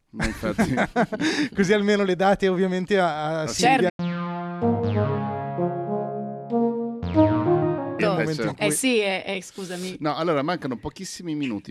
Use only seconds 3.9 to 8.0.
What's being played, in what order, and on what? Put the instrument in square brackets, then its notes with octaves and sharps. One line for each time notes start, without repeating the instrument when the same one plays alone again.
[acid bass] F3
[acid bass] G#2 [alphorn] A#3
[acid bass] G#2
[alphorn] G#3
[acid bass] C#3
[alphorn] F3
G#3
A#3
[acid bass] F2
[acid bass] G#2 [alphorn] D#4
[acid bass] A#2
[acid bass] D#3 [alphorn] F4
[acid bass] D#4
C#4